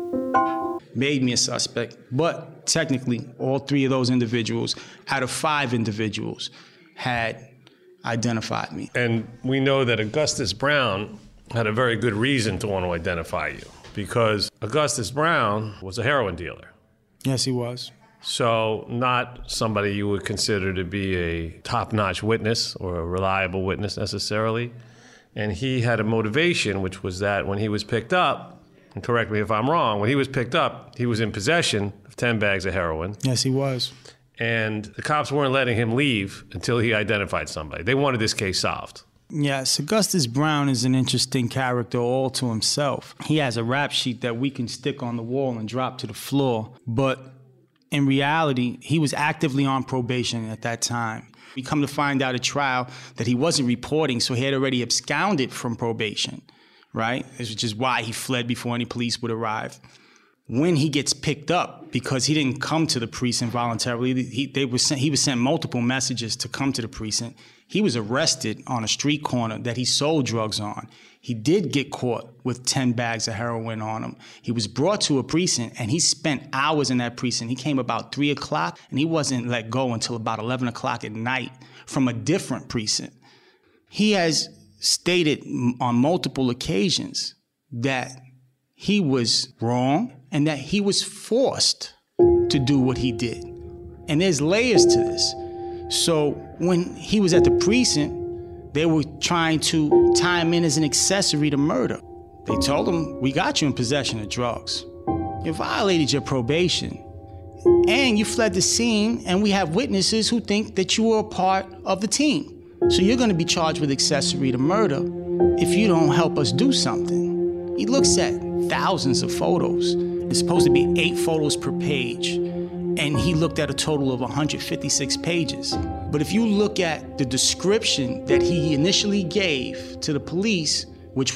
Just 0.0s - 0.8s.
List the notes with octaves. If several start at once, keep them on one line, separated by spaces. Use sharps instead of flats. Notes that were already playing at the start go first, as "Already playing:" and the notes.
Already playing: F4
C4
E4 C5 G5 C6
F4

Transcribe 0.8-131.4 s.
made me a suspect. But technically, all three of those individuals, out of five individuals, had identified me. And we know that Augustus Brown had a very good reason to want to identify you because Augustus Brown was a heroin dealer. Yes, he was. So, not somebody you would consider to be a top notch witness or a reliable witness necessarily. And he had a motivation, which was that when he was picked up, and correct me if I'm wrong, when he was picked up, he was in possession of 10 bags of heroin. Yes, he was. And the cops weren't letting him leave until he identified somebody. They wanted this case solved. Yes, Augustus Brown is an interesting character all to himself. He has a rap sheet that we can stick on the wall and drop to the floor, but in reality, he was actively on probation at that time. We come to find out at trial that he wasn't reporting, so he had already absconded from probation, right? Which is why he fled before any police would arrive. When he gets picked up, because he didn't come to the precinct voluntarily, he, they were sent, he was sent multiple messages to come to the precinct. He was arrested on a street corner that he sold drugs on. He did get caught with 10 bags of heroin on him. He was brought to a precinct and he spent hours in that precinct. He came about 3 o'clock and he wasn't let go until about 11 o'clock at night from a different precinct. He has stated on multiple occasions that he was wrong and that he was forced to do what he did. And there's layers to this. So when he was at the precinct, they were trying to tie him in as an accessory to murder. They told him, We got you in possession of drugs. You violated your probation. And you fled the scene, and we have witnesses who think that you were a part of the team. So you're going to be charged with accessory to murder if you don't help us do something. He looks at thousands of photos. It's supposed to be eight photos per page. And he looked at a total of 156 pages. But if you look at the description that he initially gave to the police, which